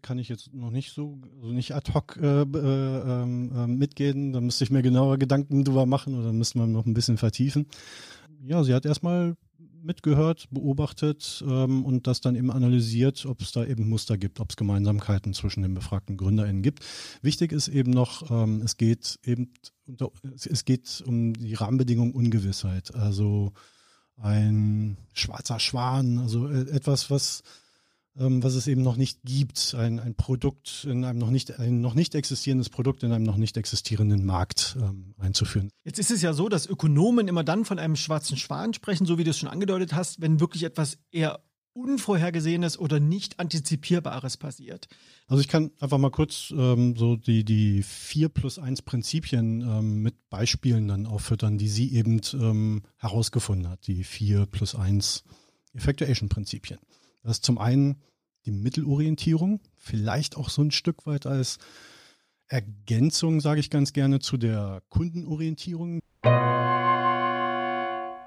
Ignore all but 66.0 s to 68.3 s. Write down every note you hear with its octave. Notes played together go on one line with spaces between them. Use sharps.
B2 F4 C#5 D#5 F#5 C6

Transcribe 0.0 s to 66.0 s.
kann ich jetzt noch nicht so, also nicht ad hoc äh, äh, äh, mitgehen. Da müsste ich mir genauer Gedanken drüber machen oder müsste man noch ein bisschen vertiefen. Ja, sie hat erstmal mitgehört, beobachtet ähm, und das dann eben analysiert, ob es da eben Muster gibt, ob es Gemeinsamkeiten zwischen den befragten GründerInnen gibt. Wichtig ist eben noch, ähm, es geht eben es geht um die Rahmenbedingungen Ungewissheit. Also ein schwarzer Schwan, also äh, etwas, was ähm, was es eben noch nicht gibt, ein, ein Produkt in einem noch nicht, ein noch nicht existierendes Produkt in einem noch nicht existierenden Markt ähm, einzuführen. Jetzt ist es ja so, dass Ökonomen immer dann von einem schwarzen Schwan sprechen, so wie du es schon angedeutet hast, wenn wirklich etwas eher Unvorhergesehenes oder nicht antizipierbares passiert. Also ich kann einfach mal kurz ähm, so die, die vier plus eins Prinzipien ähm, mit Beispielen dann auffüttern, die sie eben ähm, herausgefunden hat, die vier plus eins Effectuation-Prinzipien. Das ist zum einen die Mittelorientierung, vielleicht auch so ein Stück weit als Ergänzung, sage ich ganz gerne, zu der Kundenorientierung,